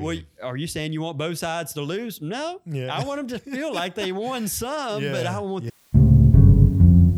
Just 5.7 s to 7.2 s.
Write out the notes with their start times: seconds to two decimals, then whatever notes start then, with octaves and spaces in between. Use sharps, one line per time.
5.94 C#2 A2 C3
6.34 G1 C2 F#2 C#3
6.80 F2